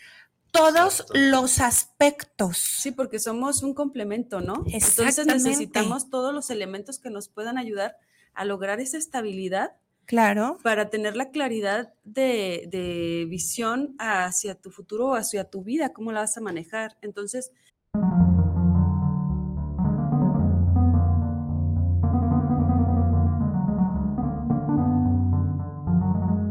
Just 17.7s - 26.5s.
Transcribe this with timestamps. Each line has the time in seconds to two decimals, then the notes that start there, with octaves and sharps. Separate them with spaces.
17.94 G#3
18.03 F#3
18.11 F3
18.20 F2 D#3
18.38 D#3
18.48 F2
18.56 F3
18.75 D3 F#3
19.02 D3
19.30 D2
19.57 D2
19.78 F#3
19.84 D3 G#3
19.98 A#3
20.12 D3 B3
20.22 F#3
20.26 G#3
20.34 A#3
20.39 F2 G#3
20.67 F2
20.76 B3
20.94 D3 A#3
21.22 D3
21.49 F2
21.76 F2
22.03 D3 A#3
22.13 B3
22.22 A#3
22.31 D3 B3
22.41 A#3
22.50 B3
22.58 F2 A#3
22.69 B3
22.79 A#3
22.86 F2 B3
22.97 A#3
23.13 D3 A#3
23.26 A#3
23.40 D3 G#3
23.54 F#3
23.68 D2 G#3
23.78 F#3
23.89 G#3
23.95 D2
24.18 B3
24.23 D3 A#3
24.50 D3 A#3
24.69 D4
24.77 F#2 B3
25.05 F#2
25.33 D3
25.59 D3
25.87 F#2 F3
26.01 F#3
26.14 F#2 G#3
26.22 F#3
26.28 G#3